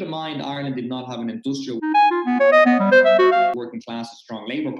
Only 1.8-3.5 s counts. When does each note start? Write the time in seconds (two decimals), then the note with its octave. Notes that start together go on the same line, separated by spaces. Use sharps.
1.82 D#4
1.94 G#5
2.11 F4
2.26 B3
2.40 C#5
2.52 D#5
2.66 B3
2.80 G3
2.92 C5
3.05 E5
3.19 F#4
3.32 F5